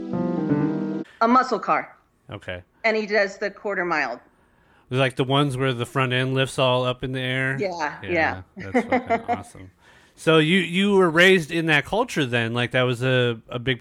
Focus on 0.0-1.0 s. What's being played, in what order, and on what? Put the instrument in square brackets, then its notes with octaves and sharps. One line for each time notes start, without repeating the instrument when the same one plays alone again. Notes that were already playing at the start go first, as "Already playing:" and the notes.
Already playing: [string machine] G3 B3 E4
[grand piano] F3
D#3
D3
D#3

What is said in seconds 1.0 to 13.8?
a muscle car, okay, and he does the quarter mile. like the ones where the front end lifts all up in the air. Yeah, yeah. that's fucking awesome. So you you were raised in that culture then, like that was a a big